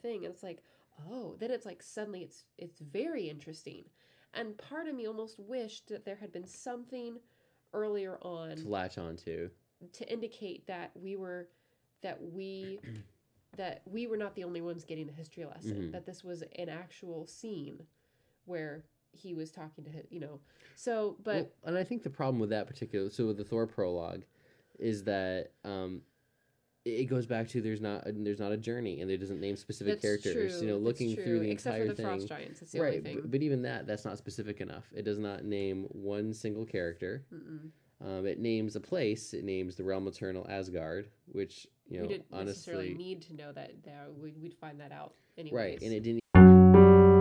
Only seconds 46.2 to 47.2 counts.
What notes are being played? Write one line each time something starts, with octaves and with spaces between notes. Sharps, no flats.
F#2 F#3
G3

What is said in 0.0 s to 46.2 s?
thing, and it's like, oh, then it's like suddenly it's it's very interesting, and part of me almost wished that there had been something earlier on To latch on to. to indicate that we were that we that we were not the only ones getting the history lesson Mhm. that this was an actual scene where he was talking to him you know so but Well, and I think the problem with that particular, so with the Thor prologue, is that um, it goes back to there's not there's not a journey, and it doesn't name specific that's characters. true You know, looking through the except entire the thing, frost giants that's the right? But, but even that, that's not specific enough. It does not name one single character. Um, it names a place. It names the realm eternal Asgard, which you know we didn't necessarily honestly. need to know that there we'd, we'd find that out anyways Right, and it didn't